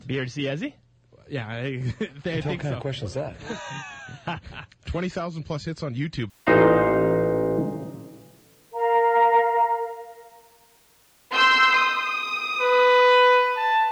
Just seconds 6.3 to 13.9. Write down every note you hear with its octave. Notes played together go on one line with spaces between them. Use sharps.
A1 A#2 D#4 C5 F5 A#5
A#4 F5 A#5
C6 E6 G6
D#6
B4
A5